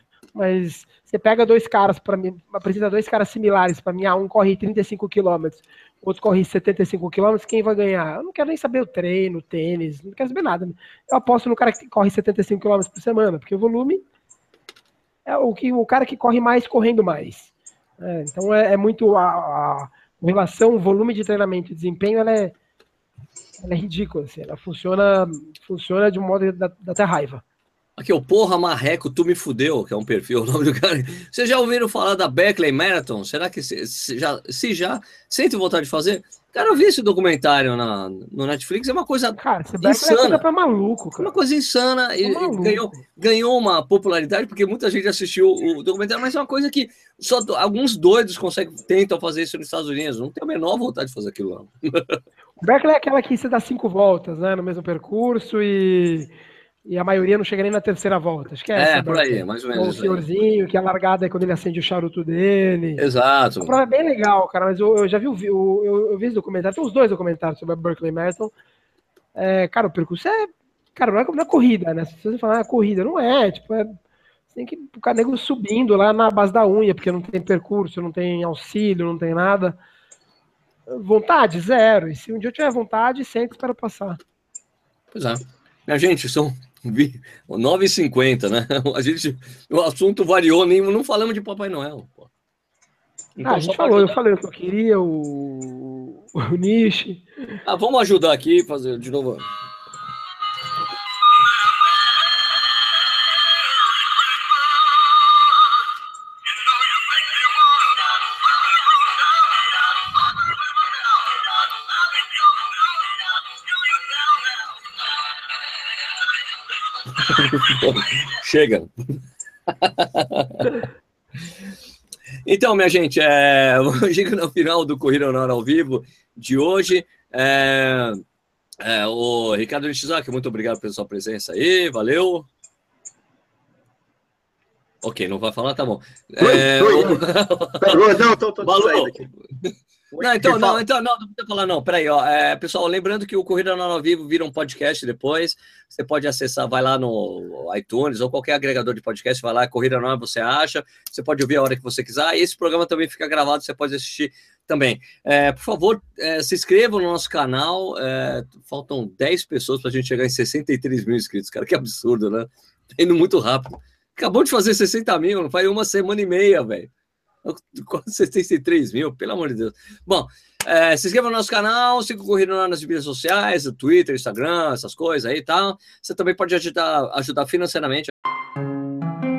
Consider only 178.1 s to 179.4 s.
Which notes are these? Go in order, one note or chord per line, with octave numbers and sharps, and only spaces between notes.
C6
C#3
E3
C4